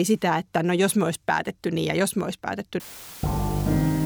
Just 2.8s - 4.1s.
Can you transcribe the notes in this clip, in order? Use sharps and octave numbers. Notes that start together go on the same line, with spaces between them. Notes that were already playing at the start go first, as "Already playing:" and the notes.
G1 D3
C3 D#3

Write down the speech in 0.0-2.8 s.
sitä, että no jos me olisi päätetty niin ja jos me olisi päätetty